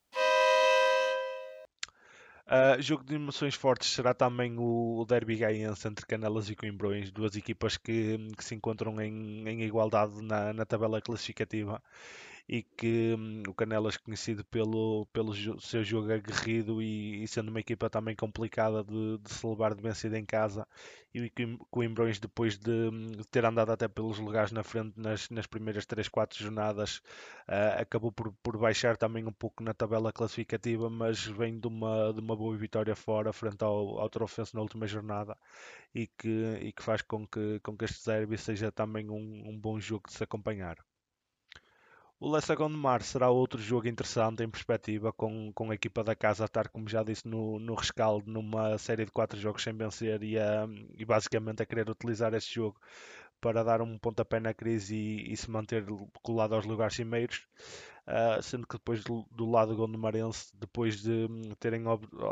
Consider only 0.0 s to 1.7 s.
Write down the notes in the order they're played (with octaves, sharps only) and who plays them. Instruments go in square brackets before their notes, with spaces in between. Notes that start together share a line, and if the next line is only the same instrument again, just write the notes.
[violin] C5 [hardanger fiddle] D#5 B5